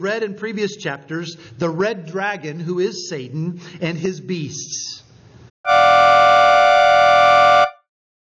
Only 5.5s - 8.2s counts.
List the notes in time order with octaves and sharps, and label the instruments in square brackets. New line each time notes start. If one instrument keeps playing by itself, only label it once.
[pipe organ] D5 F5 F#5 D6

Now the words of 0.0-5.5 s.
read in previous chapters, the red dragon who is Satan and his beasts.